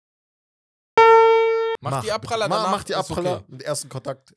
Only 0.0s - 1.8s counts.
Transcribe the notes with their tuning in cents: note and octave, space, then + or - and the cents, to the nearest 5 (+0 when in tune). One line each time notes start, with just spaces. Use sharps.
A4 +45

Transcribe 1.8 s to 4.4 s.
Mach, die bitte. Abpraller mach, danach, mach die Abpraller Okay. mit ersten Kontakt.